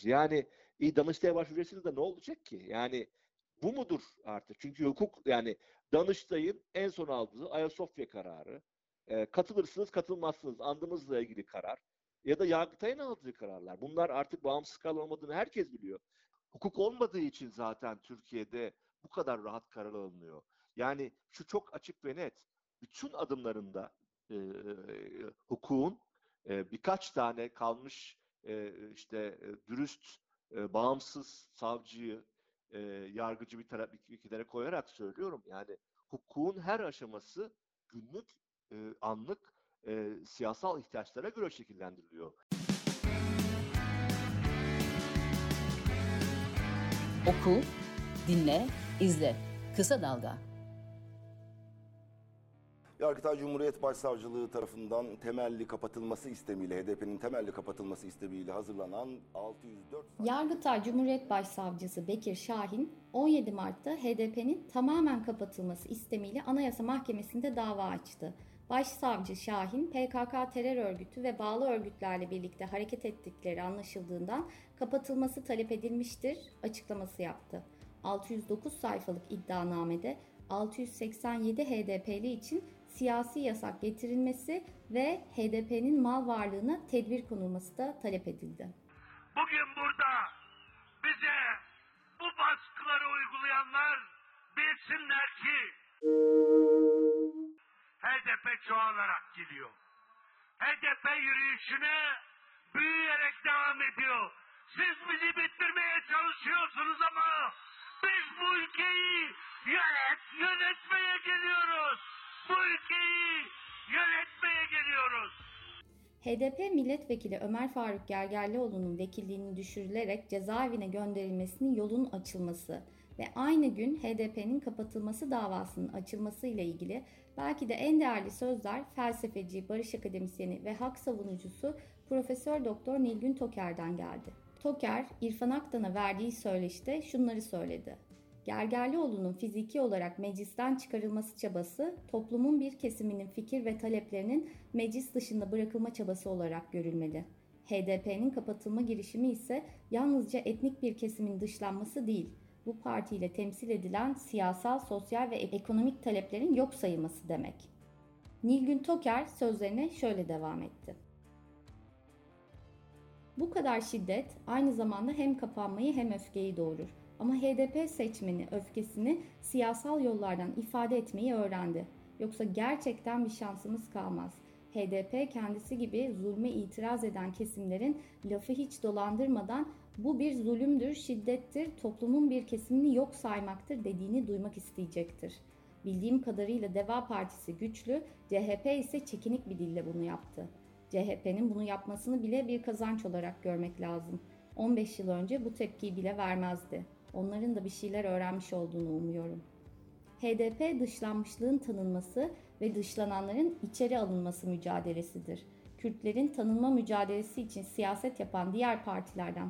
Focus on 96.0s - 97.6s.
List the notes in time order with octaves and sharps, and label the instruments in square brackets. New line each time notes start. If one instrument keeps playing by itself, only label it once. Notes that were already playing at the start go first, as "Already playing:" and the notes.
[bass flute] D#4 [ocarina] A#4